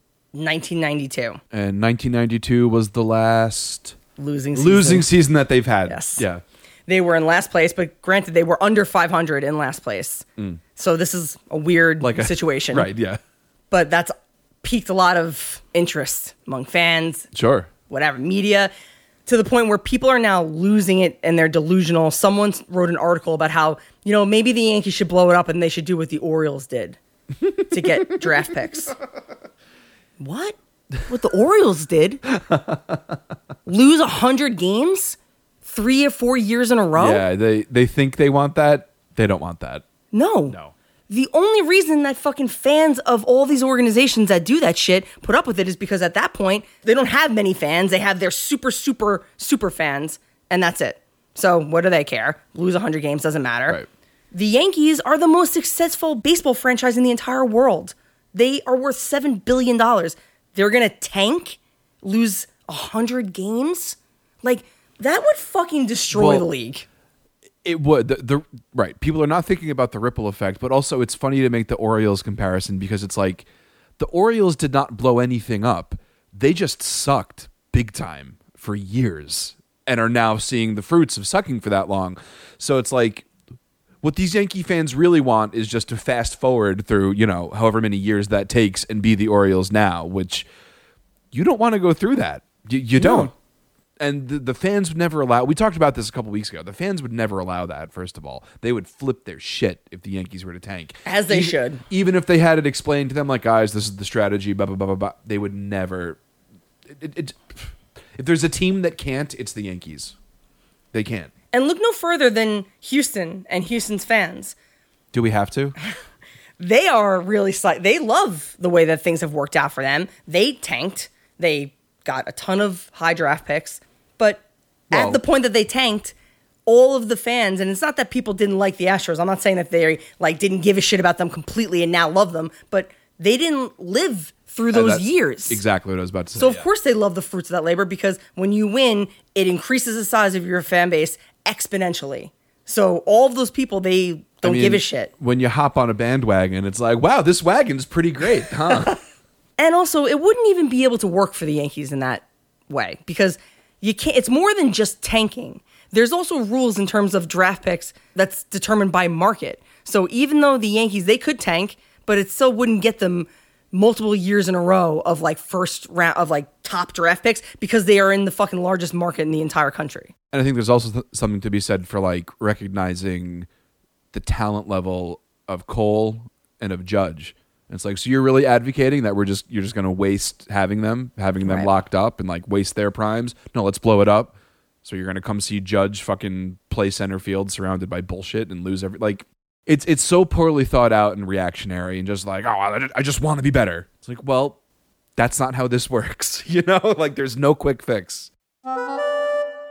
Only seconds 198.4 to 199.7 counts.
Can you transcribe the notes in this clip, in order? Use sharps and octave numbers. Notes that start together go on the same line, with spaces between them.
C4
B4
C#4
D5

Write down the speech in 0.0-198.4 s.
1992. And 1992 was the last Losing season. losing season that they've had. Yes. Yeah. They were in last place, but granted, they were under 500 in last place. So this is a weird Mm. Like a situation. Right, yeah. But that's piqued a lot of interest among fans, Sure. whatever media to the point where people are now losing it and they're delusional. Someone wrote an article about how, you know, maybe the Yankees should blow it up and they should do what the Orioles did to get draft picks. What? What the Orioles did? Lose 100 games 3 or 4 years in a row? Yeah, they they think they want that. They don't want that. No. No. The only reason that fucking fans of all these organizations that do that shit put up with it is because at that point, they don't have many fans. They have their super, super, super fans, and that's it. So what do they care? Lose 100 games, doesn't matter. Right. The Yankees are the most successful baseball franchise in the entire world. They are worth $7 billion. They're going to tank, lose 100 games? Like, that would fucking destroy Well, the league. It would the, the right. People are not thinking about the ripple effect, but also it's funny to make the Orioles comparison because it's like the Orioles did not blow anything up. They just sucked big time for years and are now seeing the fruits of sucking for that long. So it's like What these Yankee fans really want is just to fast forward through, you know, however many years that takes and be the Orioles now, which you don't want to go through that. You, you don't. And the, the fans would never allow. We talked about this a couple weeks ago. The fans would never allow that. First of all, they would flip their shit if the Yankees were to tank, As they Even- should. Even if they had it explained to them, like, guys, this is the strategy. Blah blah blah blah. blah they would never. It, it, if there's a team that can't, it's the Yankees. They can't. And look no further than Houston and Houston's fans. Do we have to? They are really slight. They love the way that things have worked out for them. They tanked. They got a ton of high draft picks, but Well- at the point that they tanked, all of the fans, and it's not that people didn't like the Astros. I'm not saying that they like didn't give a shit about them completely and now love them, but they didn't live through uh, those That's years. Exactly what I was about to say. So of yeah. course they love the fruits of that labor because when you win, it increases the size of your fan base exponentially. So all of those people they don't I mean, give a shit. When you hop on a bandwagon, it's like, wow, this wagon's pretty great, huh? And also it wouldn't even be able to work for the Yankees in that way because you can't it's more than just tanking. There's also rules in terms of draft picks that's determined by market. So even though the Yankees they could tank, but it still wouldn't get them multiple years in a row of like first round of like top draft picks because they are in the fucking largest market in the entire country. And I think there's also th- something to be said for like recognizing the talent level of Cole and of Judge. And it's like, so you're really advocating that we're just you're just going to waste having them, having them Right. locked up, and like waste their primes. No, let's blow it up. So you're going to come see Judge fucking play center field surrounded by bullshit and lose every like. It's it's so poorly thought out and reactionary and just like, oh, I I just want to be better. It's like, well, that's not how this works. You know, like there's no quick fix.